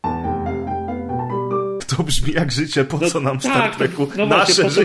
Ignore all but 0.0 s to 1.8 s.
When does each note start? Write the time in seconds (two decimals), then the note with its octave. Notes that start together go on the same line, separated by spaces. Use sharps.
0.04 E2 A5
0.24 F1 G5
0.45 C3 F5
0.67 F1 G5
0.88 B3 F5
1.08 B2 G5
1.19 A5
1.30 G3 B5
1.50 G3 D6